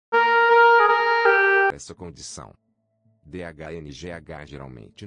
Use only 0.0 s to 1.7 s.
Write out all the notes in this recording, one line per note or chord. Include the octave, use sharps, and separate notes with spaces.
A#4
A#4
G#4
A#4
G4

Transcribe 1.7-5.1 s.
essa condição. DHNGH geralmente